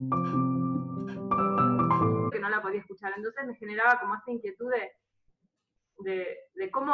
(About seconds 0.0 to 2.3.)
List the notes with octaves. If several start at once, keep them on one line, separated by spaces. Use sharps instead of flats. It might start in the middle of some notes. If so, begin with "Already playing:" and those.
Already playing: C3
F3 D6
C3
F3
C3
G3
G3
D6
G3 E6
B2 E6
E3 D6
C6
A2 D6